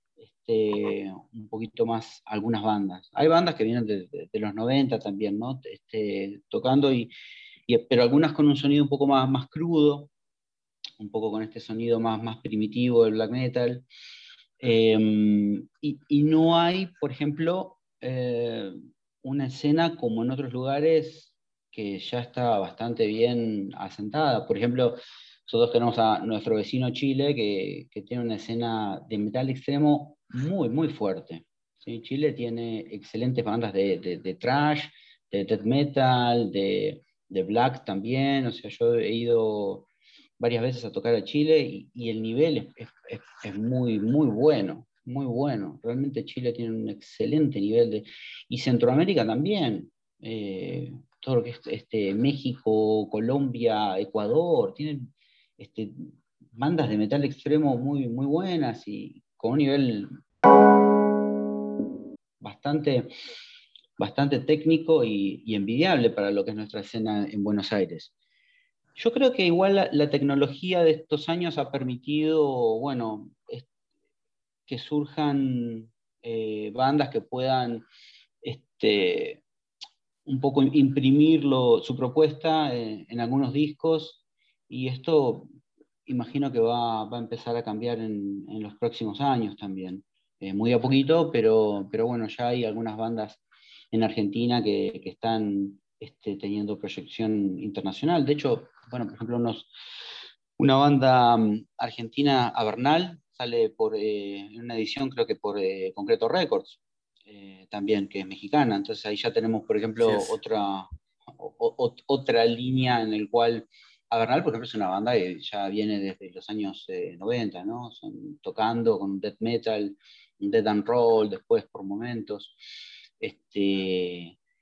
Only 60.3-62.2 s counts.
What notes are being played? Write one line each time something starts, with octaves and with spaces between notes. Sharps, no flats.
G#3 C#4 B4 F#5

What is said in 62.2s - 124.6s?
bastante, bastante técnico y, envidiable para lo que es nuestra escena en Buenos Aires. Yo creo que igual la, tecnología de estos años ha permitido, bueno, que surjan eh, bandas que puedan este, un poco imprimir su propuesta en, en, algunos discos y esto imagino que va, a empezar a cambiar en, los próximos años también. Eh, muy a poquito, pero, pero bueno, ya hay algunas bandas en Argentina que, están este, teniendo proyección internacional. De hecho, bueno, por ejemplo, unos, una banda mm, argentina, Avernal, sale por eh, una edición, creo que por eh, Concreto Records, también, que es mexicana. Entonces ahí ya tenemos, por ejemplo, otra, otra línea en el cual Avernal, por ejemplo, es una banda que ya viene desde los años 90, eh, ¿no? Son tocando con death metal, death and roll, después por momentos. Este,